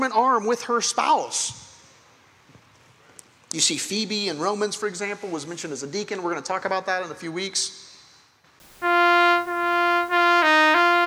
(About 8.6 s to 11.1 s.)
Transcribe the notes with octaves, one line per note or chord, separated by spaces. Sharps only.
F4
F4
F4
D#4
F4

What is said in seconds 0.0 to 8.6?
in arm with her spouse. You see, Phoebe in Romans, for example, was mentioned as a deacon. We're going to talk about that in a few weeks.